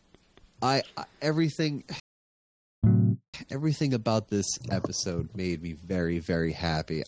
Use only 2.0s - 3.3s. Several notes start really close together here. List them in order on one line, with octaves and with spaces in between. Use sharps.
A2 F#3 C3